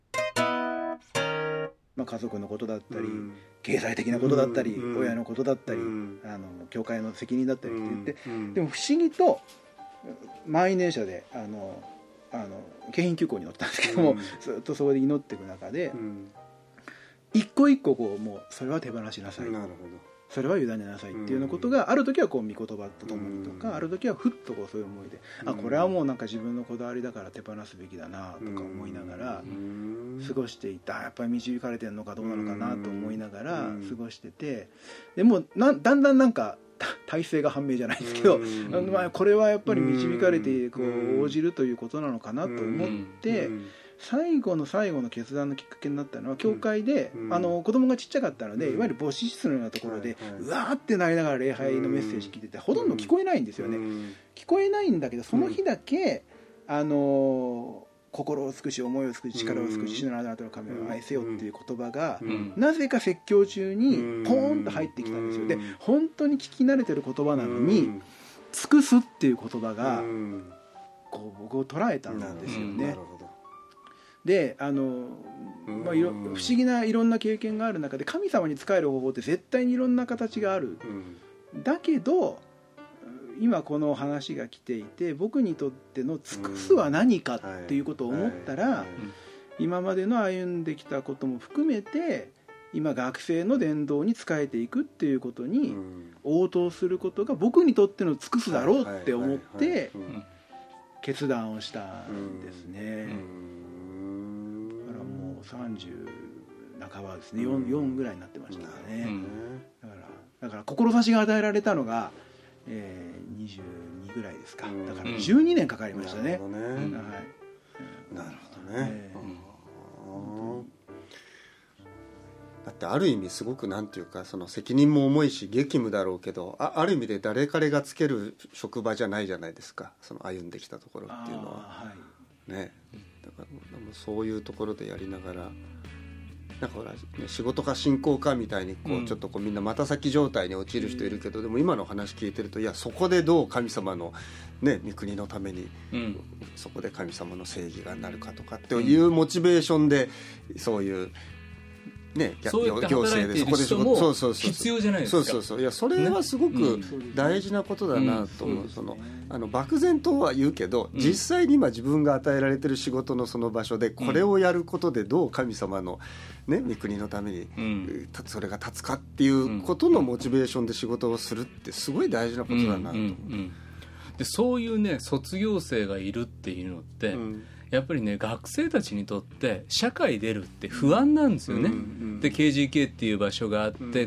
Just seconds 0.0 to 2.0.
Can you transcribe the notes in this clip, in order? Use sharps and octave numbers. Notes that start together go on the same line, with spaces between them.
C5 D#5
B3 E4 D#5
D#3 C#4 A#4